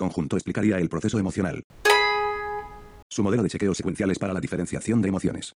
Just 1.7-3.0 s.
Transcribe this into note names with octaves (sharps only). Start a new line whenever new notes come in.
G#4 B5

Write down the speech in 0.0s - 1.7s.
conjunto explicaría el proceso emocional.